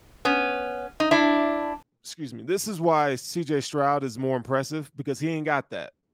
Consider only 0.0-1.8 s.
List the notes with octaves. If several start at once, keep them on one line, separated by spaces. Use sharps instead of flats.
B3 C#4
D#4
D4 E4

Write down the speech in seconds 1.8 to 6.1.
Excuse me. This is why C.J. Stroud is more impressive because he ain't got that.